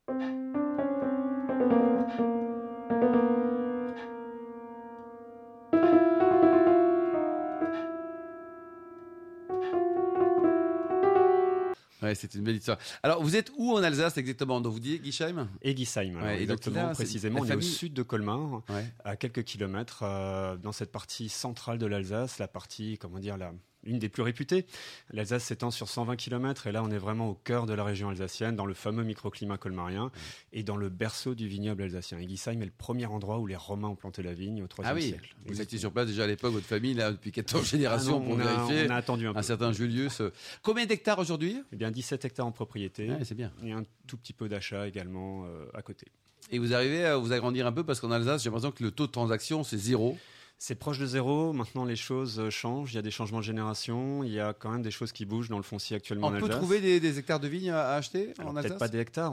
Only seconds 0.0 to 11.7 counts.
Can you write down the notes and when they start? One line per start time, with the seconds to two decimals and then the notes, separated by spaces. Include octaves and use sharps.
0.08 C4
0.54 D4
0.78 C#4
1.02 C4
1.49 C4
1.60 B3
1.70 A#3
1.80 B3
1.96 A#3
2.18 A#3
2.90 A#3
3.02 B3
3.13 A#3
5.73 E4
5.83 F4
5.93 E4
6.20 F#4
6.31 F4
6.42 E4
6.53 F4
6.67 F4
7.13 D#4
7.61 E4
9.49 F#4
9.73 F4
9.96 F#4
10.15 F#4
10.20 F4
10.38 F4
10.44 E4
10.90 F#4
11.03 G4
11.15 F#4